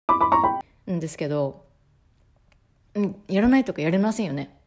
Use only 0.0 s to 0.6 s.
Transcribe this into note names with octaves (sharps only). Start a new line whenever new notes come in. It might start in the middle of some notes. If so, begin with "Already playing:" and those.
B5 D6
B5 D6
A#5 C#6
G5 B5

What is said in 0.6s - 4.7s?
んですけど、うん、やらないとかやれませんよね。